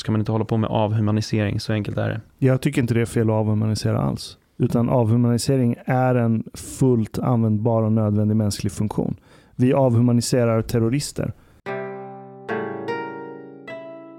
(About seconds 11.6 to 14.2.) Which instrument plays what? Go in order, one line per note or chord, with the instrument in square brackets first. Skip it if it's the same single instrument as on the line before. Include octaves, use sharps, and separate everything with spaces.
[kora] C3 G3
A2 C#3 F#3 G3
A#4
E4 E5